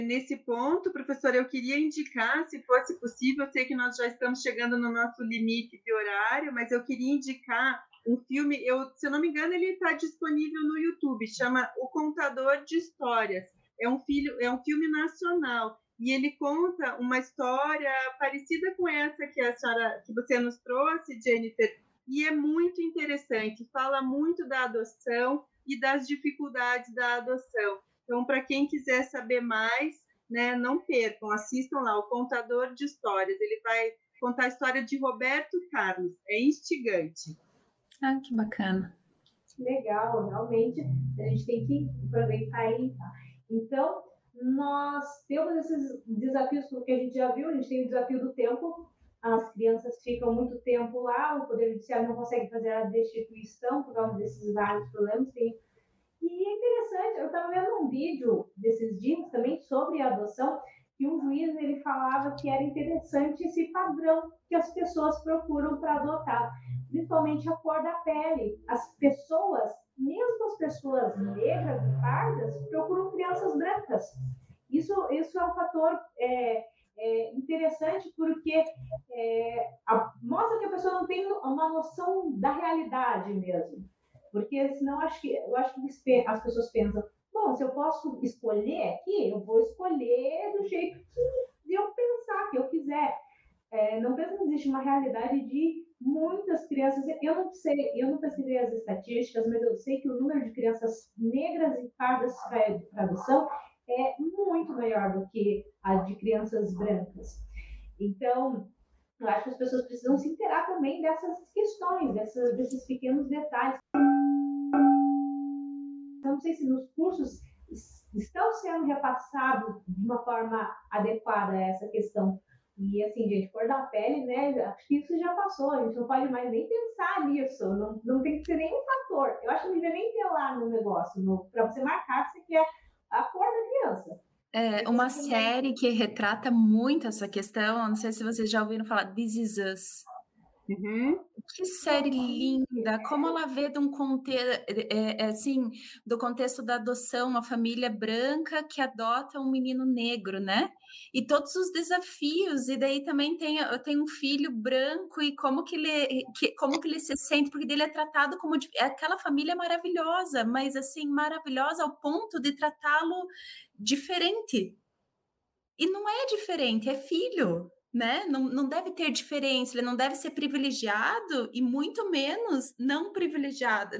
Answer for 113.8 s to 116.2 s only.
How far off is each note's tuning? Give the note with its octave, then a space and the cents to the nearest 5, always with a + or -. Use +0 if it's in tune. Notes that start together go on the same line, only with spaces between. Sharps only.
C#4 +30
C#4 +25